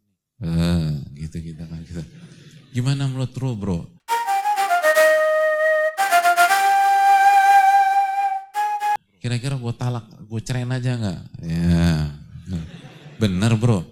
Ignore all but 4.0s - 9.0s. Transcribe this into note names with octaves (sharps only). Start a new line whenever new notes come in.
A#5
G5
G#5
G5
F5
D#5
D#5
G5
F5
F5
F5
G5
G#5
G#5